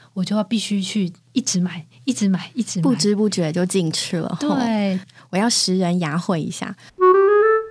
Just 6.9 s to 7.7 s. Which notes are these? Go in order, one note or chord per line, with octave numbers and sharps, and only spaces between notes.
F#4
G4
G#4
A4